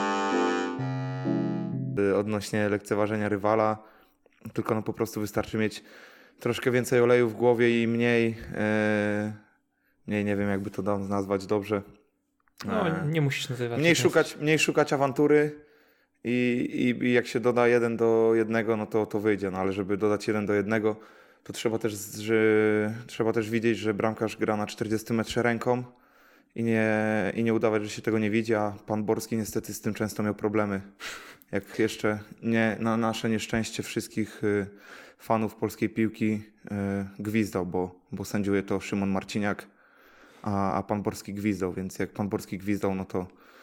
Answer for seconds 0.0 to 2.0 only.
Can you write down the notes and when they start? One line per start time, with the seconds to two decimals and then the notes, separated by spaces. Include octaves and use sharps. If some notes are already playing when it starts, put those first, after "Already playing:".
Already playing: G2 G#3 A4
0.32 C4 F4 A4
0.78 F#2 C3
1.25 F3 G#3 C#4 E4
1.72 C3